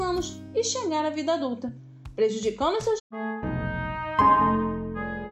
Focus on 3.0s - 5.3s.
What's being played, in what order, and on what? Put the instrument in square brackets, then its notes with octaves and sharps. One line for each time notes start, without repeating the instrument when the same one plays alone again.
[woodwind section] A3 G#4
[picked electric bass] F1 B1 [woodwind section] D#4
[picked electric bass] F#1 G#3 C#4 [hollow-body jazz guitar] C6
[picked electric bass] F1 A3
[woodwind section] C#2 G3 G#4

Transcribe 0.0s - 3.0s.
anos e chegar à vida adulta, prejudicando seus